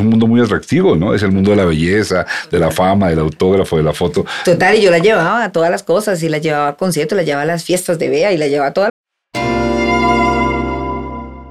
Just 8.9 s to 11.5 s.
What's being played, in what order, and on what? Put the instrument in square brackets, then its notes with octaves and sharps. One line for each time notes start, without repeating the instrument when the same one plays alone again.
[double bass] C2 A#3 [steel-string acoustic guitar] G3 D4 F4 [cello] F5 [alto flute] B5